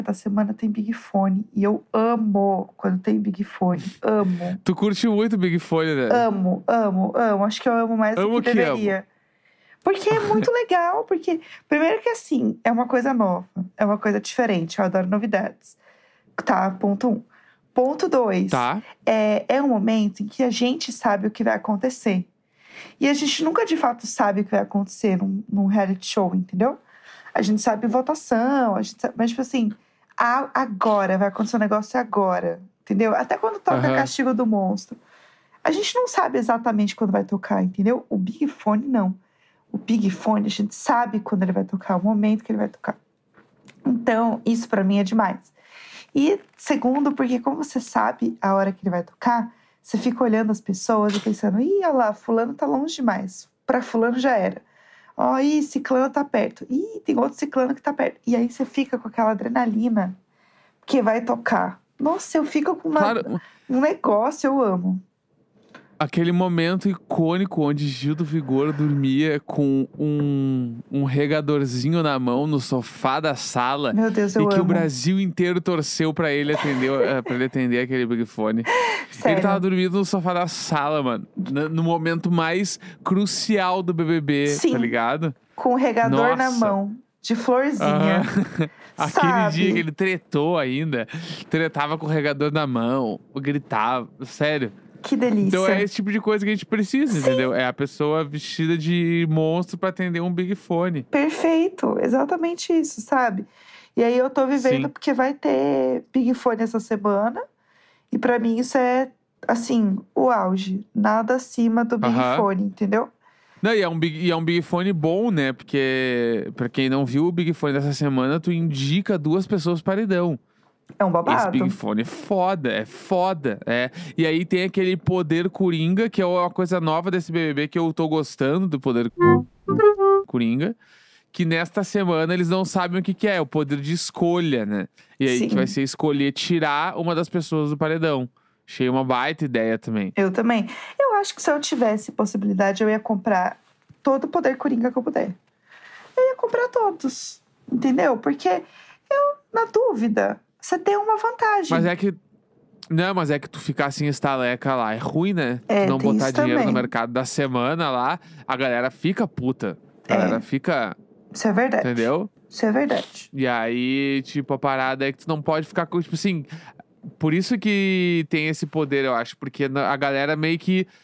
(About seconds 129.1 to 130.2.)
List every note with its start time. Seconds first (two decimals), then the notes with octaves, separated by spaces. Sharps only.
129.18 G#2 D#3 G#3 B3 F4
129.66 A#2 F3 A#3 D4 G4
129.78 A4
129.82 G#4
129.98 G4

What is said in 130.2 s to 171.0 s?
coringa. Que nesta semana eles não sabem o que, que é, o poder de escolha, né? E aí Sim. que vai ser escolher tirar uma das pessoas do paredão. Achei uma baita ideia também. Eu também. Eu acho que se eu tivesse possibilidade, eu ia comprar todo o poder coringa que eu puder. Eu ia comprar todos. Entendeu? Porque eu, na dúvida, você tem uma vantagem. Mas é que. Não, mas é que tu ficar assim, estaleca lá, é ruim, né? É, tu não botar dinheiro também. no mercado da semana lá, a galera fica puta. A É. galera fica. Isso é verdade. Entendeu? Isso é verdade. E aí, tipo, a parada é que tu não pode ficar com, tipo assim. Por isso que tem esse poder, eu acho. Porque a galera meio que